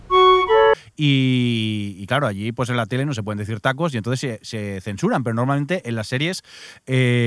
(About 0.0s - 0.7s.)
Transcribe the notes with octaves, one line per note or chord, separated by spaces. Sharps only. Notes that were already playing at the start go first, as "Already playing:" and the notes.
F#4 C#6
A4 C#5 B5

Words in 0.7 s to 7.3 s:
y, y claro, allí pues en la tele no se pueden decir tacos y entonces se, censuran, pero normalmente en las series